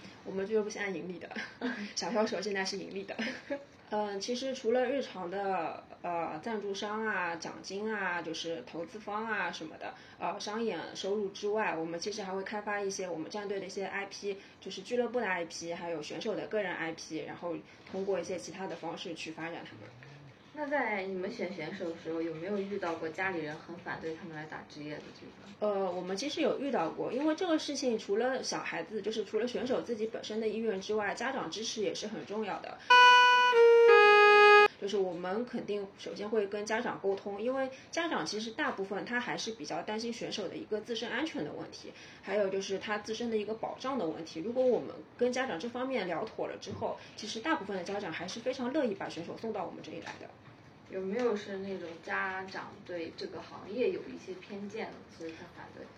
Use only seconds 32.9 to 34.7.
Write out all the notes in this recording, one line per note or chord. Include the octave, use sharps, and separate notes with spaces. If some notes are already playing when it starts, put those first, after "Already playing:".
Already playing: B4
A#4
G#4